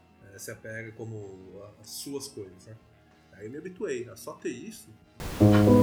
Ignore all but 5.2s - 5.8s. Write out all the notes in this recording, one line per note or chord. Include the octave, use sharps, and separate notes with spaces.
G#2
B3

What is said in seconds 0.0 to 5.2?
eh, se apega como as suas coisas. Né? Aí eu me habituei a só ter isso